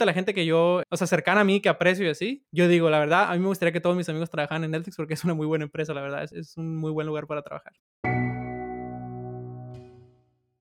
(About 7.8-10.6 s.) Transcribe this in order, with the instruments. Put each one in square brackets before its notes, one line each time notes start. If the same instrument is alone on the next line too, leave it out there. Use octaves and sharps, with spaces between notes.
[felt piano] B1 F#5 B6 C#7